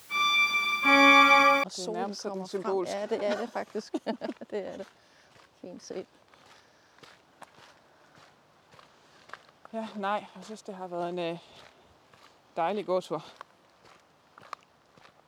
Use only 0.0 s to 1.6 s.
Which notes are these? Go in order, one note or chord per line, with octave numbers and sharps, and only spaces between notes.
D6
C#4 D6